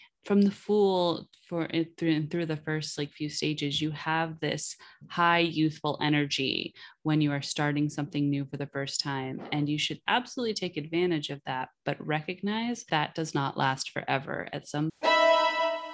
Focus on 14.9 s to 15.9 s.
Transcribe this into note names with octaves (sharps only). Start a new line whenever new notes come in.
D#4 E5 B5